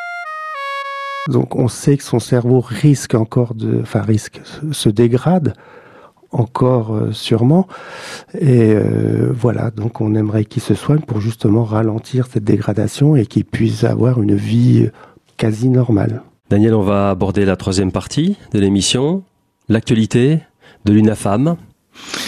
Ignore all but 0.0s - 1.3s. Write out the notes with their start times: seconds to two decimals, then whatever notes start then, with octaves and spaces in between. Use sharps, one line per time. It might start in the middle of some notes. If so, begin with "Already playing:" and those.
Already playing: F5
0.25 D#5
0.54 C#5
0.83 C#5